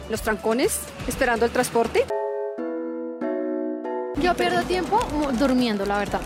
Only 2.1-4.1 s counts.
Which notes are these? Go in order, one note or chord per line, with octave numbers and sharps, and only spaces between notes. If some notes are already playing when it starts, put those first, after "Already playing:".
Already playing: G#4 C#5 E5 A5
B3 E4 B4 E5
B3 D#4 F#4 C#5 E5
F#4 B4 E5 A5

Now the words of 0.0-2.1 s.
Los trancones, esperando el transporte.